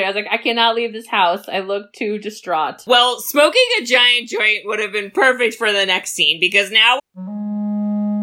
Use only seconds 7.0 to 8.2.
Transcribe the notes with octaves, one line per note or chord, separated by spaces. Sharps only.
F#3
G#3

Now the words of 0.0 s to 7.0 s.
I was like, I cannot leave this house. I look too distraught. Well, smoking a giant joint would have been perfect for the next scene because now